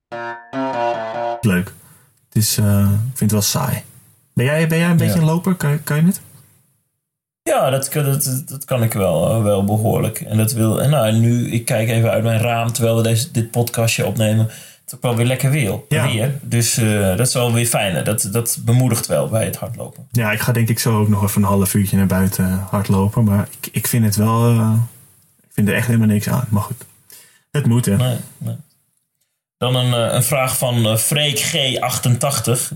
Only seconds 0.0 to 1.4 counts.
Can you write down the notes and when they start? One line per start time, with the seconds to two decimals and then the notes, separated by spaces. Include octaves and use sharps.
0.12 A#2
0.53 C3
0.73 A#2
0.94 A2
1.14 A#2